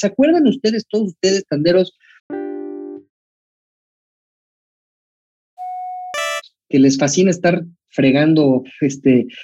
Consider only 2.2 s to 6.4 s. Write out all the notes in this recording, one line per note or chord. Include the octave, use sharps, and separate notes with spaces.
D4 F4 G4
F#5
D5 E5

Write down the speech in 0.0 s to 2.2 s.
¿Se acuerdan ustedes, todos ustedes, tanderos,